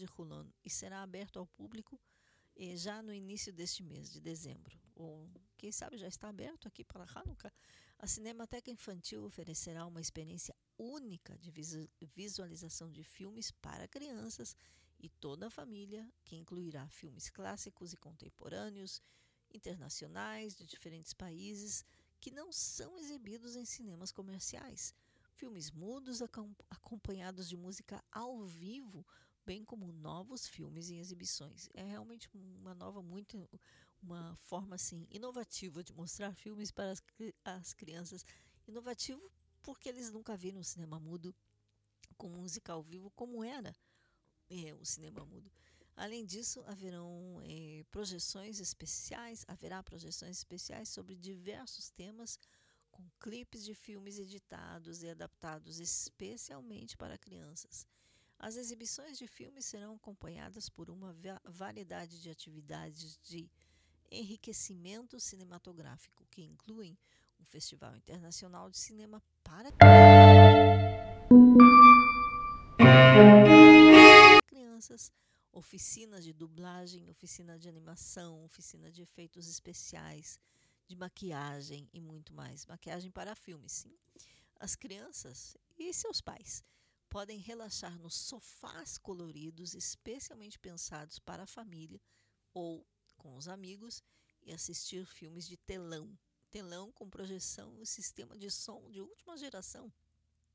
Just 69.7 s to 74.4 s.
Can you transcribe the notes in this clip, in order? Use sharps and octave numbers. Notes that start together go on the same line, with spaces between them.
G2 D4 A4 E5 F5
B3
D6
C3
G#3
D#4 G#4
F#4 G#4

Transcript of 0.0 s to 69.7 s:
Holon e será aberto ao público eh, já no início deste mês de dezembro. Ou quem sabe já está aberto aqui para Hanukkah. A Cinemateca Infantil oferecerá uma experiência única de visualização de filmes para crianças e toda a família, que incluirá filmes clássicos e contemporâneos, internacionais de diferentes países que não são exibidos em cinemas comerciais, filmes mudos acompanhados de música ao vivo, bem como novos filmes em exibições. É realmente uma nova muito uma forma assim inovativa de mostrar filmes para as, as crianças, inovativo porque eles nunca viram o cinema mudo com música ao vivo como era é, o cinema mudo. Além disso, haverão é, projeções especiais, haverá projeções especiais sobre diversos temas, com clipes de filmes editados e adaptados especialmente para crianças. As exibições de filmes serão acompanhadas por uma variedade de atividades de enriquecimento cinematográfico, que incluem um festival internacional de cinema para